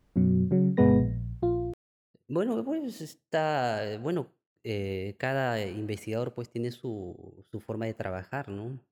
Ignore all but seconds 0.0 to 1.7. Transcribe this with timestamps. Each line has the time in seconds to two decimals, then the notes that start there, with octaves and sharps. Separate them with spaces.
0.16 F#2 B2 F#3
0.51 C#3 F#3
0.77 G1 B2 G#3 B3 B4 A#6
1.00 A#1
1.42 A#1 F4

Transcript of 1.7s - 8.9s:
Bueno, pues está, bueno, eh, cada investigador pues tiene su, su forma de trabajar, ¿no?